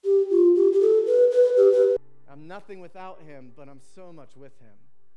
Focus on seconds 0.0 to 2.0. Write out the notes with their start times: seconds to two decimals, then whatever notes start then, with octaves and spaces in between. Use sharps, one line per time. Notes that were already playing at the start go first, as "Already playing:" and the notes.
0.05 G4
0.30 F4
0.56 G4
0.73 G4
0.81 A4
1.06 B4
1.31 B4
1.57 G4
1.72 B4